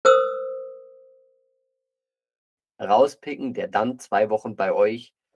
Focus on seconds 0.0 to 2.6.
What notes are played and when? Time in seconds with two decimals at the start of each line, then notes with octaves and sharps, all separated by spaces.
0.05 A#4 C5 D#6 E6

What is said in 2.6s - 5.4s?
rauspicken, der dann zwei Wochen bei euch